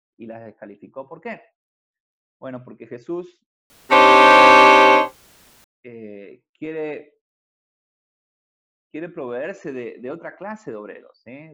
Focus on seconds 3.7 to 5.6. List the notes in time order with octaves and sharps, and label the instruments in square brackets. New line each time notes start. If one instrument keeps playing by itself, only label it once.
[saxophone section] C3 D4 D#4 G4 C5 C#5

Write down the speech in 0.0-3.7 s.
y las descalificó. ¿Por qué? Bueno, porque Jesús